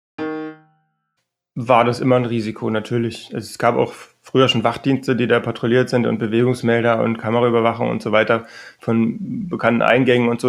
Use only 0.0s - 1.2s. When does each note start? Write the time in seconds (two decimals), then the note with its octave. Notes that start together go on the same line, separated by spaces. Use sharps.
0.18 D#3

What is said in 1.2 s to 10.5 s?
war das immer ein Risiko, natürlich. Also es gab auch früher schon Wachdienste, die da patrouilliert sind und Bewegungsmelder und Kameraüberwachung und so weiter von bekannten Eingängen und so.